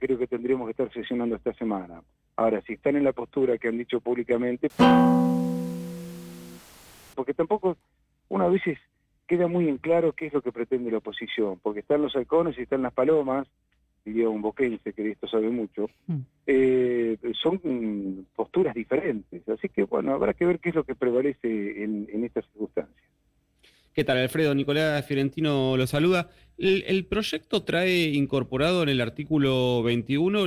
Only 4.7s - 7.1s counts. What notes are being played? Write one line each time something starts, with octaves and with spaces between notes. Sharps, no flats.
F3 B3 B4 C#5 G5